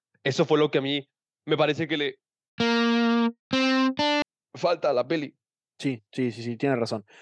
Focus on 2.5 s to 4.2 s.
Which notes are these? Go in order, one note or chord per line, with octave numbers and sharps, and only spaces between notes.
A#3
C4
D4